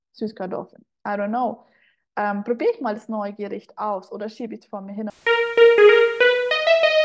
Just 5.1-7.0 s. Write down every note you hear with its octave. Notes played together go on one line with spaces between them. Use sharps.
A#4
A#4
G#4
A#4
B4
D#5
E5
D#5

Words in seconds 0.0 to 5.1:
Süßkartoffeln? I don't know. Ähm, probiere ich mal das neue Gericht aus oder schiebe ich es vor mir hin